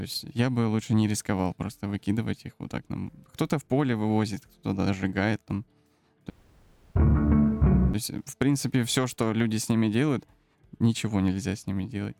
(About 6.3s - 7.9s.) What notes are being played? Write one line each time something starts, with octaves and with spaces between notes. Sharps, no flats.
F1 D2 A2
D2
A3
C2 C#3 F3 F#3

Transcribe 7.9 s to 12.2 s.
есть, в принципе, все, что люди с ними делают, ничего нельзя с ними делать.